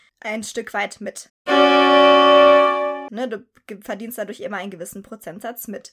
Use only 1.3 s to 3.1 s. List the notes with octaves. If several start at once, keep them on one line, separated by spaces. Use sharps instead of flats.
C#4 F#4 D5